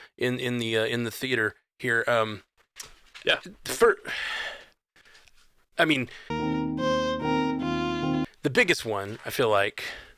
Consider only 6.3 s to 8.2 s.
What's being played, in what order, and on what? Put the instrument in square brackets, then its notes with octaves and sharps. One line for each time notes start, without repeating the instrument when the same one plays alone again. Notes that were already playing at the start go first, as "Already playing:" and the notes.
Already playing: [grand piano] D#2 [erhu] A#4
[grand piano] D#3 C4
[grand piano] D#2 [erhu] C5
[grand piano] D#3 C4 [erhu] A#4
[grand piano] D#2 [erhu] F4
[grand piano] D#3 C4